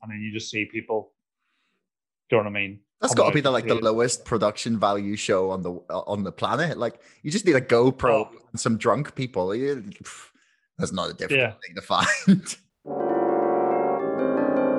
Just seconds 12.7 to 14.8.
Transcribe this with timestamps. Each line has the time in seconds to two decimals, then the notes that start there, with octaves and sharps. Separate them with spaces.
12.86 D2 D3 G3 A#3 C#4
13.00 F4
13.09 E4
13.14 F4
13.28 F#4
13.43 F4
13.71 F#4
13.99 A1 G2 D#3 G#3 C#4 G4
14.18 C4 C5
14.37 D4 D5
14.56 C4 C5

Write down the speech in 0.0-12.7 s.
And then you just see people, do you know what I mean? That's got to be the like the lowest production value show on the on the planet. Like you just need a GoPro oh. and some drunk people. That's not a difficult yeah. thing to find.